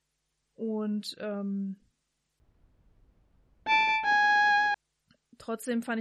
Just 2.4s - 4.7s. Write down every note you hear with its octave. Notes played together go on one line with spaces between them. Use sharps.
A5 D7
G#5